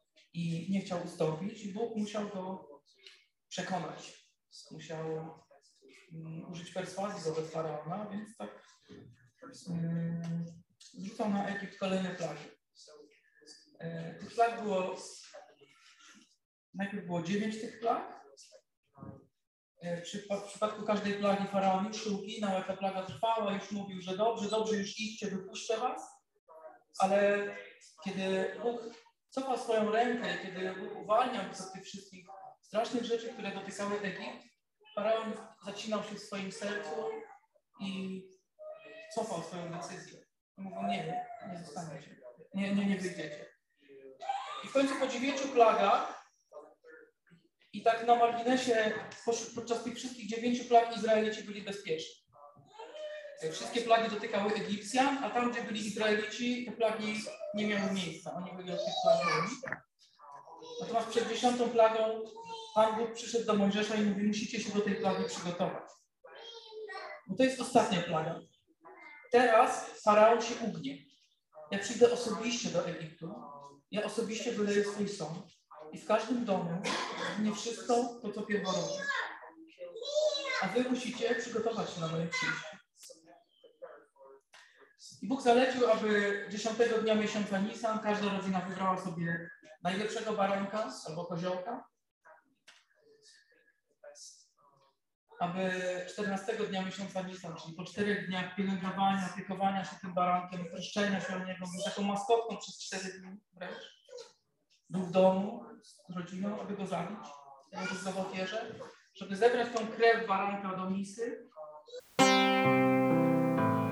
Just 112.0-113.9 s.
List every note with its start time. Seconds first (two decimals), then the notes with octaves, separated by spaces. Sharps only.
112.19 G3 C4
112.64 C3
113.10 E3
113.58 A2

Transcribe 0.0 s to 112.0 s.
i nie chciał ustąpić. I Bóg musiał go przekonać. Musiał um, użyć perswazji wobec Faraona, więc tak zrzucał na Egipt kolejne plagi. E, tych plag było, najpierw było dziewięć tych plag. E, w przypadku każdej plagi faraon już uginał, jak ta plaga trwała, już mówił, że dobrze, dobrze, już idźcie, wypuszczę was. Ale kiedy Bóg cofał swoją rękę, kiedy Bóg uwalniał z tych wszystkich strasznych rzeczy, które dotykały Egipt, faraon zacinał się w swoim sercu i cofał swoją decyzję. Mówił, nie, nie zostaniecie, nie, nie, nie wyjdziecie. I w końcu po dziewięciu plagach i tak na marginesie podczas tych wszystkich dziewięciu plag Izraelici byli bezpieczni. Wszystkie plagi dotykały Egipcjan, a tam, gdzie byli Izraelici, te plagi nie miały miejsca. Oni byli od tych plag. Natomiast przed dziesiątą plagą Pan Bóg przyszedł do Mojżesza i mówi, musicie się do tej plagi przygotować. Bo to jest ostatnia plaga. Teraz Faraon się ugnie. Ja przyjdę osobiście do Egiptu ja osobiście wyleję swój sąd i w każdym domu nie wszystko to, co pierworodne. A wy musicie przygotować się na moje przyjście. I Bóg zalecił, aby dziesiątego dnia miesiąca Nisan każda rodzina wybrała sobie najlepszego baranka albo koziołka, aby 14 dnia miesiąca Nisan, czyli po czterech dniach pielęgnowania, opiekowania się tym barankiem, troszczenia się o niego, był taką maskotką przez cztery dni wręcz, był w domu z rodziną, aby go zabić, w ofierze, żeby zebrać tą krew baranka do misy.